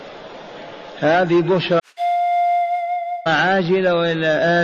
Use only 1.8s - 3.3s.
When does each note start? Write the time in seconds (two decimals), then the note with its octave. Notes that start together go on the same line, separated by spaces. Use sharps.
1.98 F5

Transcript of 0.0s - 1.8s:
هذه بشرى